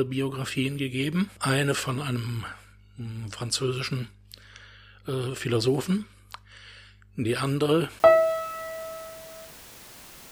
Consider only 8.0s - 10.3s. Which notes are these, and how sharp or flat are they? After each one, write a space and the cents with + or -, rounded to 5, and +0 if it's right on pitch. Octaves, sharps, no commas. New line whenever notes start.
E5 -30